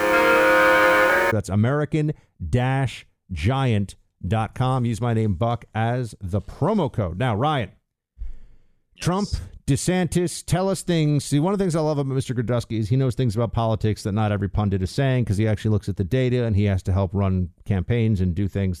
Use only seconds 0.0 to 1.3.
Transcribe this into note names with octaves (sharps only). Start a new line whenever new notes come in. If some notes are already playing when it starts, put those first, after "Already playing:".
Already playing: G#2 F3
A#3
G#3
A#2 F#3